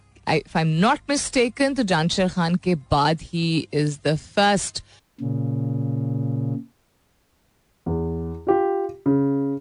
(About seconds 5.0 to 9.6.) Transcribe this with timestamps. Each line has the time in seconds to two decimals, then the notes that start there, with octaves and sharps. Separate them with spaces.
5.21 A#2 C#3
7.86 E2
8.47 F4 G4
9.06 C#3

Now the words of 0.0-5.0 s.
if I'm not mistaken तो जानशर खान के बाद he is the first